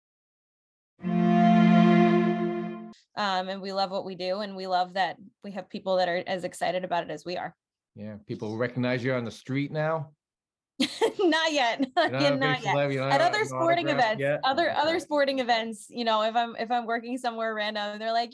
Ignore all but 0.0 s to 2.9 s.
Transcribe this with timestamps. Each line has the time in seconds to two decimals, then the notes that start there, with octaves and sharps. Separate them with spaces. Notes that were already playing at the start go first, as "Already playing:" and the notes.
1.02 F3 A3 F4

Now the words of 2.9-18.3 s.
um and we love what we do and we love that we have people that are as excited about it as we are. Yeah people recognize you on the street now not yet. Not, not yet. at other sporting events yet? other other sporting events you know if i'm if i'm working somewhere random they're like